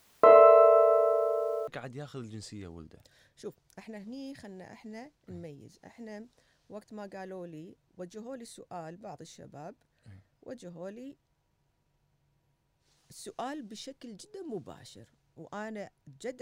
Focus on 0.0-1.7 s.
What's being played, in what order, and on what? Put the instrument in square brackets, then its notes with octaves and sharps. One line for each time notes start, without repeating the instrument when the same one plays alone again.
[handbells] A4 A#4 D5 E5 C6 E6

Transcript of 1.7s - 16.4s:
قاعد ياخذ الجنسية ولده؟ شوف إحنا هني خلنا إحنا نميز. إحنا وقت ما قالوا لي وجهوا لي سؤال بعض الشباب أي. وجهوا لي السؤال بشكل جدا مباشر وأنا جد